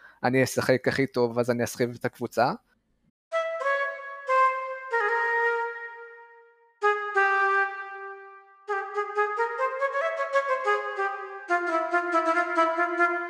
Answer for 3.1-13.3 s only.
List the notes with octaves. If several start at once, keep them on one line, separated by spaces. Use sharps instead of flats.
E5
C5
C#5
C5
A#4
G#4
A#4
G#4
G4
G#4
G4
G#4
G#4
A#4
C5
C#5
C#5
E5
C#5
C#5
C5
G#4
G4
F4
F4
E4
F4
E4
E4
F4
E4
F4
F4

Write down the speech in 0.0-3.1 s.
אני אשחק הכי טוב אז אני אסחיב את הקבוצה.